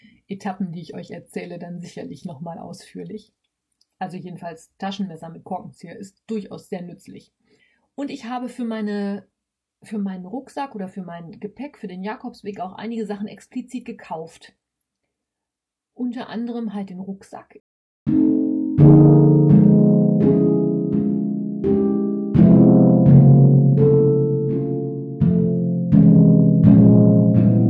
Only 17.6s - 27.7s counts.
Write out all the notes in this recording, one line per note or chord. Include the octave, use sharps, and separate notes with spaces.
A3 C4 D#4
D3 F3 A#3 D#4 G#4
F3 G#3 B3
F3 A3 C#4 E4 G#4
G#3 C#4 F4
G#3 C#4 E4 G4
C3 F3 G#3 B3 E4
C#3 F#3 A#3
A3 C#4 E4 A4
A3 C#4 F4
C3 F3 A3
C3 E3 G#3 C#4
A#2 F3 G#3 C#4
A#2 G3 B3 E4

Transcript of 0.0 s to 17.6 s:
Etappen, die ich euch erzähle, dann sicherlich nochmal ausführlich. Also jedenfalls Taschenmesser mit Korkenzieher ist durchaus sehr nützlich. Und ich habe für meine für meinen Rucksack oder für mein Gepäck für den Jakobsweg auch einige Sachen explizit gekauft. Unter anderem halt den Rucksack.